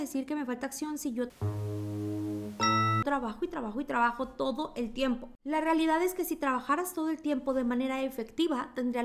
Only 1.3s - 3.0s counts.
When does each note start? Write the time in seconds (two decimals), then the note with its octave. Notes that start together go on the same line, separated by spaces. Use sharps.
1.41 G#2
2.60 A2 A#5 E6 B6